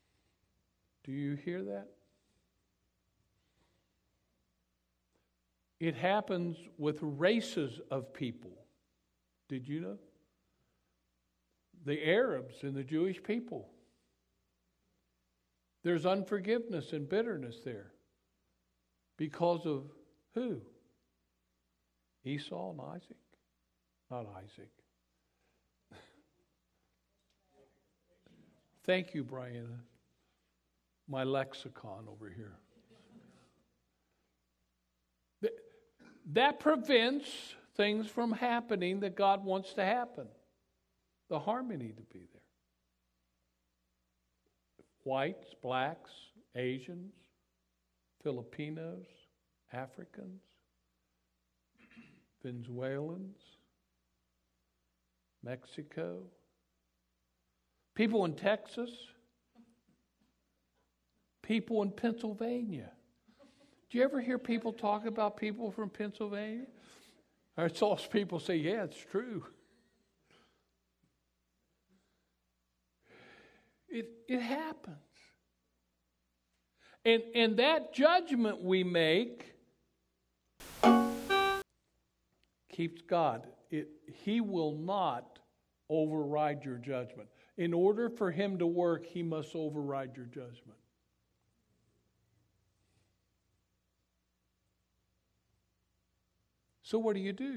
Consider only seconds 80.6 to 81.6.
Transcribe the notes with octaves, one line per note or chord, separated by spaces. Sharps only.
A#3 C#4 F#4
G4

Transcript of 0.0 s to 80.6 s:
Do you hear that? It happens with races of people. Did you know? The Arabs and the Jewish people. There's unforgiveness and bitterness there because of who? Esau and Isaac? Not Isaac. Thank you, Brian. My lexicon over here. That prevents things from happening that God wants to happen. The harmony to be there. Whites, blacks, Asians, Filipinos, Africans, Venezuelans, Mexico, people in Texas, people in Pennsylvania. Do you ever hear people talk about people from Pennsylvania? I saw people say, yeah, it's true. It, it happens. And, and that judgment we make